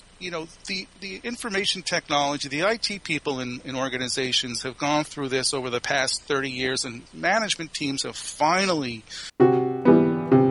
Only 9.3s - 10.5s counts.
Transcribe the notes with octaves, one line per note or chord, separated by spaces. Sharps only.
C3 F#4
E3 G3 B3
C3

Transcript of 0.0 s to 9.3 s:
you know, the, the information technology, the IT people in, in organizations have gone through this over the past 30 years, and management teams have finally,